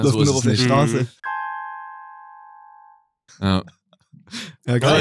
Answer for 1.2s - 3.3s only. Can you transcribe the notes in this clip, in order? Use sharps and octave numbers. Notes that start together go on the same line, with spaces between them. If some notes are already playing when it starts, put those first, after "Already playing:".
G#5 A5 C6 G6 G#6